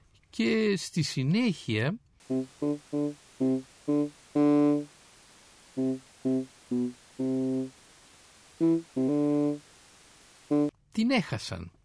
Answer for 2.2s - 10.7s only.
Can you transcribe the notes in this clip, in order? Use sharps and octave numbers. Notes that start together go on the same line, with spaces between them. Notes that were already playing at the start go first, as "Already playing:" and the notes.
C3
D3
D3
C3
D3
D3
C3
C3
B2
C3
E3
C3
D3
D3